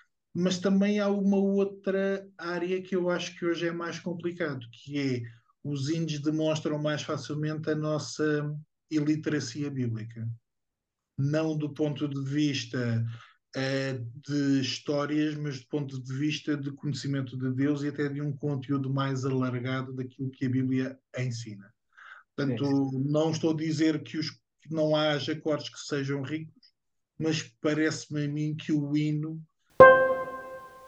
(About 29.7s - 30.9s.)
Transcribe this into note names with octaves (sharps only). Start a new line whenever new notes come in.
C5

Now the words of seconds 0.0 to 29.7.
mas também há uma outra área que eu acho que hoje é mais complicado, que é os hinos demonstram mais facilmente a nossa iliteracia bíblica. não do ponto de vista eh, de histórias, mas do ponto de vista de conhecimento de Deus e até de um conteúdo mais alargado daquilo que a Bíblia ensina. Portanto, sim. não estou a dizer que, os, que não haja cortes que sejam ricos, mas parece-me a mim que o hino,